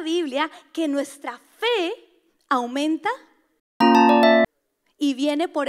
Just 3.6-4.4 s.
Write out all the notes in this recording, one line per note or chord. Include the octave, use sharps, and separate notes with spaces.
A#3 C#4 F4 A#5
A5
D5
E5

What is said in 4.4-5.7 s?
y viene por